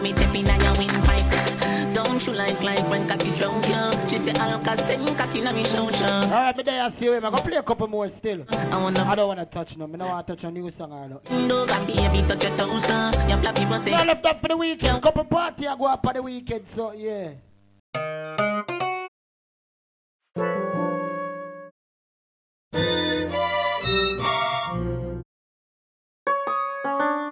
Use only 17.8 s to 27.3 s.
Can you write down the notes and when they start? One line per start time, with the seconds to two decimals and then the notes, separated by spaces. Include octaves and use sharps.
17.95 D#3
18.38 G#3
18.68 F4
18.80 F#4
20.36 F3 A4 B4 C#5
20.55 G3
20.73 E3 F3 D4
22.74 F2 D#4 B4 A6
23.31 D5 F5 B5
23.83 B1 G3 E6 A#6
24.21 E5 F5 A#5 C#6 D6
24.68 B1 F3
26.27 C#5
26.47 D#6
26.84 C#4
27.00 D4